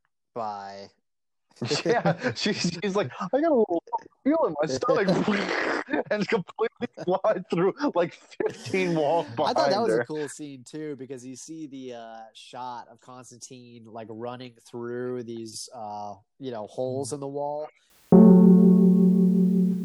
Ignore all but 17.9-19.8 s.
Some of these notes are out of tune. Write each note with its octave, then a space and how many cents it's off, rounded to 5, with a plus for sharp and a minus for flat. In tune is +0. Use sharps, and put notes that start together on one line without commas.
F#3 -25 A3 +0 G4 -10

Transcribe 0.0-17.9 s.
by. yeah, she's, she's like, I got a little feel in my stomach, and completely fly through like 15 walls behind I thought that was her. a cool scene too because you see the uh, shot of Constantine like running through these uh, you know holes in the wall,